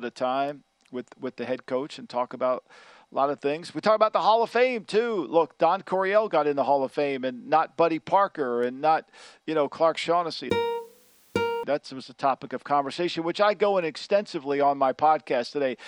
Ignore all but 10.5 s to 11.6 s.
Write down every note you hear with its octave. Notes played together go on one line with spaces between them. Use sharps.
A#4
A#4